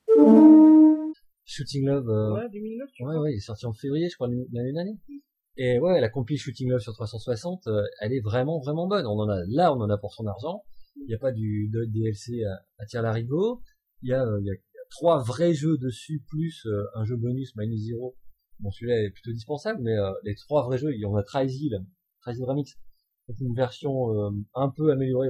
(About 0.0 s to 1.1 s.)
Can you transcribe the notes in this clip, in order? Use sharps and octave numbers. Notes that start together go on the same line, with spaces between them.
A4
D4
A3
D#4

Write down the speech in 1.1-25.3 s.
Shooting Love. euh, Ouais, 2009, tu Ouais, ouais, il est sorti en février, je crois, il y a une année. Et ouais, la compil Shooting Love sur 360, euh, elle est vraiment, vraiment bonne. On en a, là, on en a pour son argent. Il n'y a pas du de DLC à, à tir larigot. Il y a, euh, il il y a trois vrais jeux dessus, plus euh, un jeu bonus, Minus Zero. Bon, celui-là est plutôt dispensable, mais euh, les trois vrais jeux, il y en a Trisil, Trisil Remix. C'est une version euh, un peu améliorée.